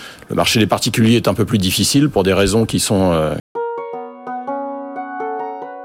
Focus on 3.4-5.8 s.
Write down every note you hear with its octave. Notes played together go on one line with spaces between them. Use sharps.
A#4
C#5
B3
B3
C#4
F#5
A4
A#5
B4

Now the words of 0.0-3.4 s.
Le marché des particuliers est un peu plus difficile pour des raisons qui sont, euh,